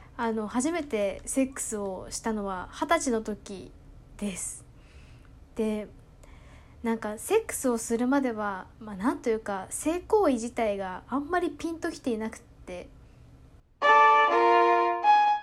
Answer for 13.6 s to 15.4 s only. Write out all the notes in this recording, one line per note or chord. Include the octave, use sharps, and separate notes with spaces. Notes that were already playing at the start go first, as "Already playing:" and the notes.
A4 D5
F4 A#4
G#5